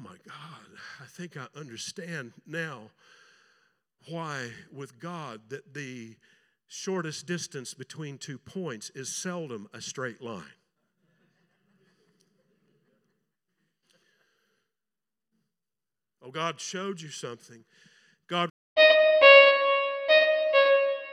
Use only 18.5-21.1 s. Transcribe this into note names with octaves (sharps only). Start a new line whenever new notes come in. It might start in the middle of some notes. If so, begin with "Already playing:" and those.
D#5
C#5
D#5
C#5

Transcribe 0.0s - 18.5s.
my God, I think I understand now why, with God, that the shortest distance between two points is seldom a straight line. Oh, God showed you something. God